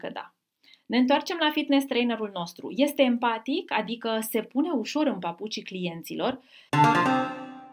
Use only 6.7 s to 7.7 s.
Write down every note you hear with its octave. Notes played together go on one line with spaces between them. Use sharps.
D3
A#3
F3
C4